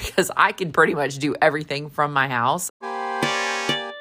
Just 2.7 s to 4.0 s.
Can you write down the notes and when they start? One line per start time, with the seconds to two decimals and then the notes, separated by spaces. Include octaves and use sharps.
2.82 A#3 G4 C5 G5 G#5 B5
3.23 C#4 D5
3.69 D5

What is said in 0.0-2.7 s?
because I can pretty much do everything from my house.